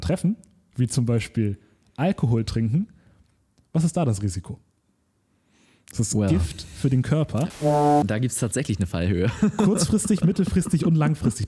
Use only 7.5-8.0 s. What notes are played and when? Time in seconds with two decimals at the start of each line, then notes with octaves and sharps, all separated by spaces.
7.61 D3